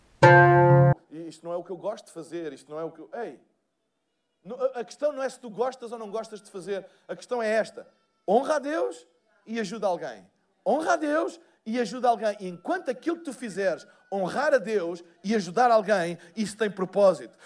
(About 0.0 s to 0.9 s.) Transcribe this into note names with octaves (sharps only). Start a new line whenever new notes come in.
C#3 F3
C#3